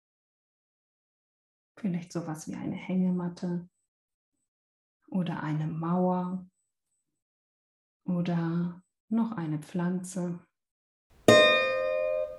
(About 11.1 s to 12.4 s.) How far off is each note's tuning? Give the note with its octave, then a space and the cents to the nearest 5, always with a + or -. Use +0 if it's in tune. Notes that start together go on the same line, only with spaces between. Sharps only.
C5 +0 D#5 -30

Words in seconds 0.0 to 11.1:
Vielleicht sowas wie eine Hängematte oder eine Mauer oder noch eine Pflanze.